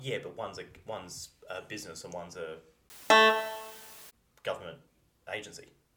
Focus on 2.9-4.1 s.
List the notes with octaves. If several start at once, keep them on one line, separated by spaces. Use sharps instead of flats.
A3